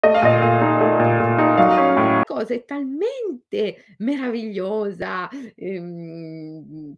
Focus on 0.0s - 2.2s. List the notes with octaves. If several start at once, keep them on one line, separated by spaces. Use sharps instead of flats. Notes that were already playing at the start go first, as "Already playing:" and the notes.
A3 D#5
F5
A#2 D#5
A#2
D#4
A3
A#2
A#2
D#4
F#3 F5
C#4
A2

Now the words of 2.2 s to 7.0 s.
cosa è talmente meravigliosa, ehm,